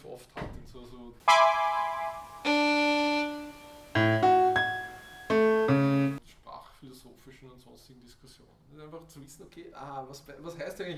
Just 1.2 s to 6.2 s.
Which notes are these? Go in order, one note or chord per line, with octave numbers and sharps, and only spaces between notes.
E5 G#5 B5 C6 D6
D4
A2
F#4
G#6
A3
C#3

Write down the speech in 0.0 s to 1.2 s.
oft hat in so, so